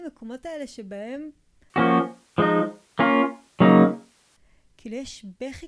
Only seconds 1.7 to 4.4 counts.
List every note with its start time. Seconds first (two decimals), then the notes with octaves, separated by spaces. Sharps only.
1.76 F3 A#3 C#4 F#4
2.38 F3 G#3 D#4
2.99 A#3 C#4 F4
3.60 C#3 F#3 A#3 D#4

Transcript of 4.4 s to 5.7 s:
כאילו יש בכי